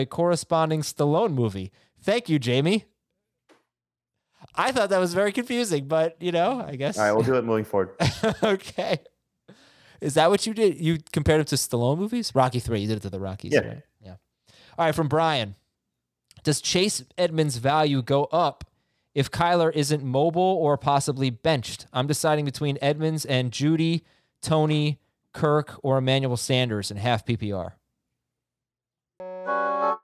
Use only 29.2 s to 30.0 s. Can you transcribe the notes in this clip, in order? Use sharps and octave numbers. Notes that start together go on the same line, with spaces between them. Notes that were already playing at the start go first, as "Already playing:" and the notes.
Already playing: F#3
G3 C#4 F#4 B4
A4